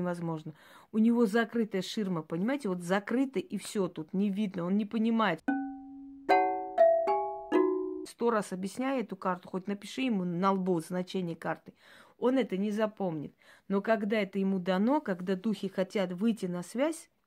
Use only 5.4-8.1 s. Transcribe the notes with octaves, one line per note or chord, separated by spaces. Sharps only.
C#4
E4 G4 C#5 F#5 A5
E5 F5
G4 G#5
D#4 F4 F#4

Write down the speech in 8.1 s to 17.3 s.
Сто раз объясняй эту карту, хоть напиши ему на лбу значение карты. Он это не запомнит. Но когда это ему дано, когда духи хотят выйти на связь